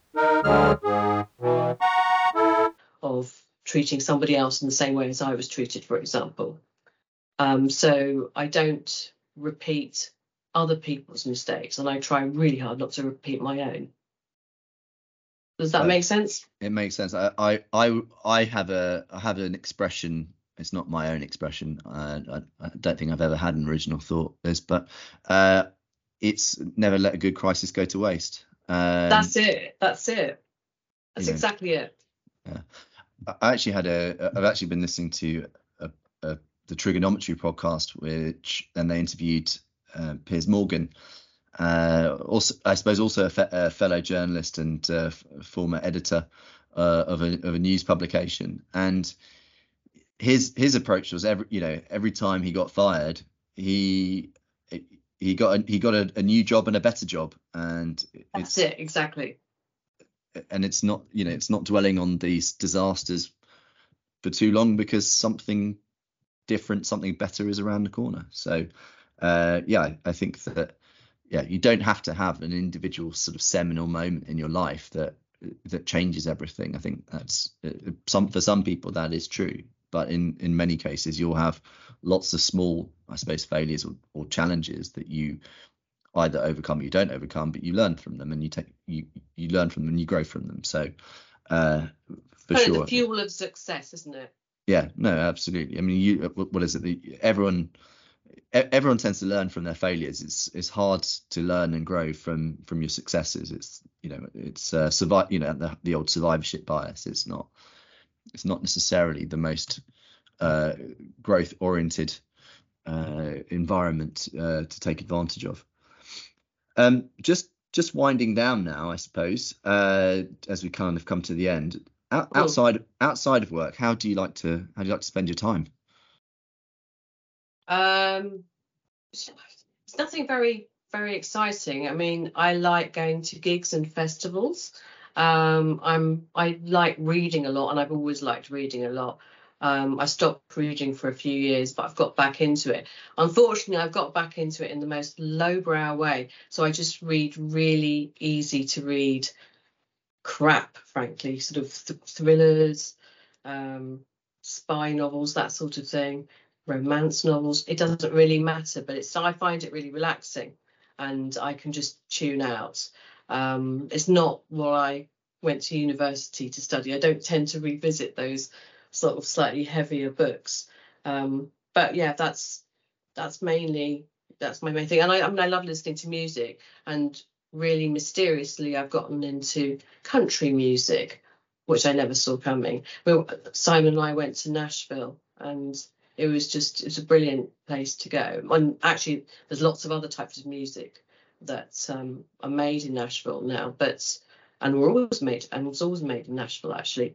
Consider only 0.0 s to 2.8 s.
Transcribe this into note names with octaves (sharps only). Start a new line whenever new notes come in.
D#4 A#4
D2 D3 F#3 G#3 G#4 F6
G#2 G#4
B2 E3
F#5 A#5 C#6
E4 A4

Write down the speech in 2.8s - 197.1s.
of treating somebody else in the same way as I was treated, for example. Um, so I don't repeat other people's mistakes and I try really hard not to repeat my own. Does that uh, make sense? It makes sense. I, I I I have a I have an expression. It's not my own expression. Uh, I, I don't think I've ever had an original thought this, but uh, it's never let a good crisis go to waste. Um, That's it. That's it. That's exactly know, it. Yeah. I actually had a. I've actually been listening to a, a, the Trigonometry podcast, which and they interviewed uh, Piers Morgan, uh, also I suppose also a, fe- a fellow journalist and uh, former editor uh, of a of a news publication, and his his approach was every you know every time he got fired, he he got a, he got a, a, new job and a better job, and that's it exactly. And it's not you know it's not dwelling on these disasters for too long because something different, something better is around the corner. So uh, yeah, I, think that yeah you don't have to have an individual sort of seminal moment in your life that that changes everything. I think that's uh, some for some people that is true, but in in many cases you'll have lots of small i suppose failures or, or challenges that you either overcome or you don't overcome but you learn from them and you take you you learn from them and you grow from them. So uh for kind sure the fuel of success isn't it? Yeah no absolutely. I mean you what is it the, everyone everyone tends to learn from their failures it's it's hard to learn and grow from from your successes it's you know it's uh, survive you know the, the old survivorship bias it's not it's not necessarily the most uh, growth oriented uh, environment uh, to take advantage of. Um, just just winding down now, I suppose, uh, as we kind of come to the end. Out, outside outside of work, how do you like to how do you like to spend your time? Um, it's nothing very very exciting. I mean, I like going to gigs and festivals. Um, I'm I like reading a lot, and I've always liked reading a lot. Um, I stopped reading for a few years, but I've got back into it. Unfortunately, I've got back into it in the most lowbrow way. So I just read really easy to read crap, frankly, sort of th- thrillers, um, spy novels, that sort of thing, romance novels. It doesn't really matter, but it's I find it really relaxing, and I can just tune out. Um, it's not what I went to university to study. I don't tend to revisit those sort of slightly heavier books. Um, but yeah, that's that's mainly that's my main thing. And I, I mean, I love listening to music, and really mysteriously, I've gotten into country music, which I never saw coming. Well, Simon and I went to Nashville, and it was just it was a brilliant place to go. And actually, there's lots of other types of music that um, are made in Nashville now, but and were always made and was always made in Nashville actually.